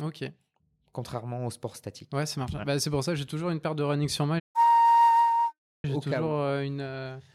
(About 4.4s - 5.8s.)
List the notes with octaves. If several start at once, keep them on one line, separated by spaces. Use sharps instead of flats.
A#5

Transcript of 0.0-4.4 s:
Ok contrairement au sport statique. Ouais, c'est marche. Bah, c'est pour ça que j'ai toujours une paire de running sur moi.